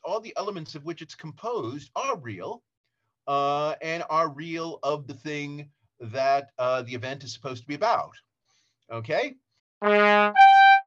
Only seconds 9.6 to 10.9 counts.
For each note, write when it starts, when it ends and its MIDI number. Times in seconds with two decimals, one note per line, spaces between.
9.83 10.26 56
10.36 10.74 79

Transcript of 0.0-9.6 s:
All the elements of which it's composed are real, uh, and are real of the thing that the event is supposed to be about. Okay.